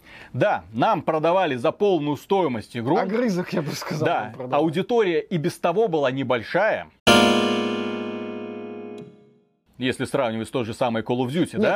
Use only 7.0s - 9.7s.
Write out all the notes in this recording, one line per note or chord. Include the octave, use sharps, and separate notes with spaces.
G#2 A#3 B3 F4 D5 F5